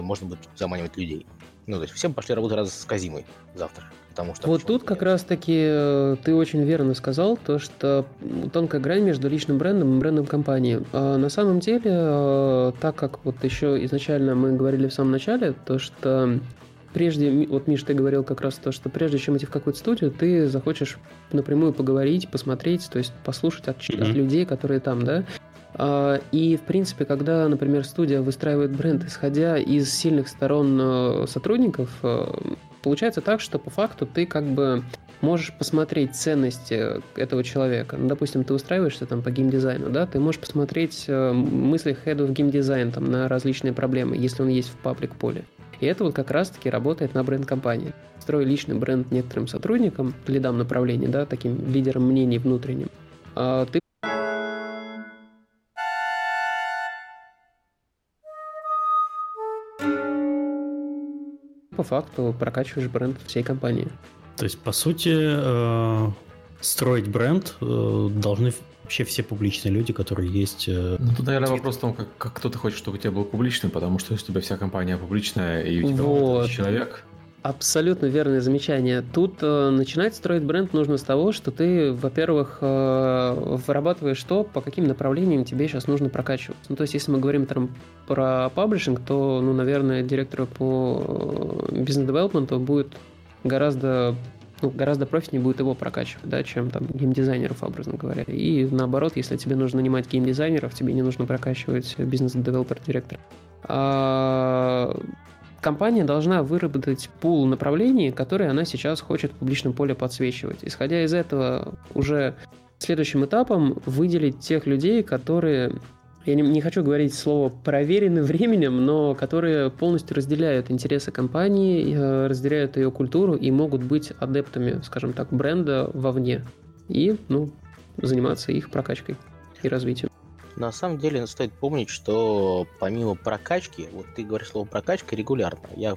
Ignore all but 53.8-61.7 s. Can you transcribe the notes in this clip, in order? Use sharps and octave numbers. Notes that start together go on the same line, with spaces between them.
A3 E4 G#4 C#5 E5 F#6 C7
F5 F#5 A5 F#6
D#5
D#6
A4
C#4 D4 G#4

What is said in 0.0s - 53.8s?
можно будет заманивать людей. Ну, то есть все пошли работать раз с Казимой завтра. Потому что вот тут как раз-таки э, ты очень верно сказал, то, что тонкая грань между личным брендом и брендом компании. А на самом деле, э, так как вот еще изначально мы говорили в самом начале, то, что прежде, вот, Миш, ты говорил как раз то, что прежде чем идти в какую-то студию, ты захочешь напрямую поговорить, посмотреть, то есть послушать от, mm-hmm. от людей, которые там, да. А, и, в принципе, когда, например, студия выстраивает бренд, исходя из сильных сторон э, сотрудников, э, получается так, что по факту ты как бы можешь посмотреть ценности этого человека. Ну, допустим, ты устраиваешься там по геймдизайну, да, ты можешь посмотреть э, мысли of геймдизайн там на различные проблемы, если он есть в паблик поле. И это вот как раз-таки работает на бренд-компании. Строй личный бренд некоторым сотрудникам, лидам направления, да, таким лидерам мнений внутренним, а ты